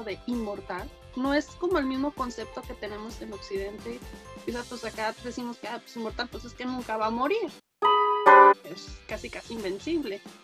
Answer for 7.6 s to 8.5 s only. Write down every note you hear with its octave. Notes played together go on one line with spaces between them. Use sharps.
G#4 B5
G3 D4 B4 C5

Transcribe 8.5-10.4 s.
es casi casi invencible